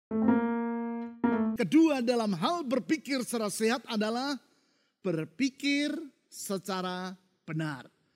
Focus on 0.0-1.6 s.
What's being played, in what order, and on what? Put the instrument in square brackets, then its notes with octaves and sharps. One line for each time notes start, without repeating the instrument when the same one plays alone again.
[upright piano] A3
C4
A#3
A#3
A3